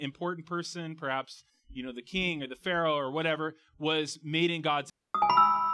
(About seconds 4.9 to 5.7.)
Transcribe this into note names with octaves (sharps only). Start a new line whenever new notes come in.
D#6
G#5
B5
E6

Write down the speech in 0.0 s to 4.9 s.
important person, perhaps you know the king or the pharaoh or whatever was made in God's